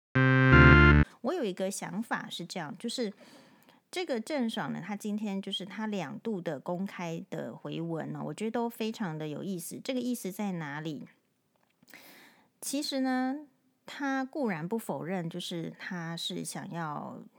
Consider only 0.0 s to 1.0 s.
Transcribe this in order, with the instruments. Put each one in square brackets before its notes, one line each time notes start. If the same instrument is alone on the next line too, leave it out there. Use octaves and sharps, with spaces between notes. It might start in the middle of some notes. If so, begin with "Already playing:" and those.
[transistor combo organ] C3
D2 F4